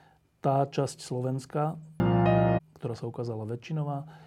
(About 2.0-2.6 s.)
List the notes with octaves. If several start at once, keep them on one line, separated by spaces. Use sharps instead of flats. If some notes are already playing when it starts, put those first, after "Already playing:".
Already playing: C2 A#2 F3 F5
D#5